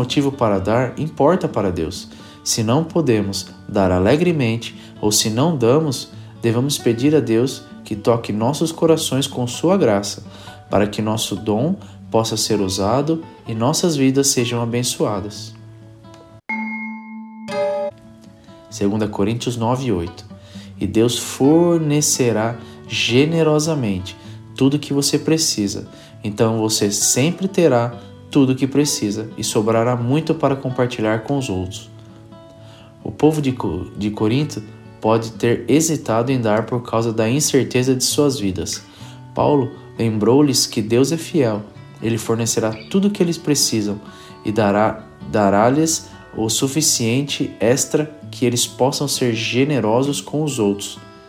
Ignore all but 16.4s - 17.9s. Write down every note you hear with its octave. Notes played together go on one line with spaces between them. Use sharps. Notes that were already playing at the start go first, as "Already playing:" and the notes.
A3
G3 G#4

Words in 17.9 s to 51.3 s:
2 Coríntios 9, 8 E Deus fornecerá generosamente tudo o que você precisa então você sempre terá tudo o que precisa e sobrará muito para compartilhar com os outros. O povo de, de Corinto pode ter hesitado em dar por causa da incerteza de suas vidas. Paulo lembrou-lhes que Deus é fiel, ele fornecerá tudo o que eles precisam e dará dará-lhes o suficiente extra que eles possam ser generosos com os outros,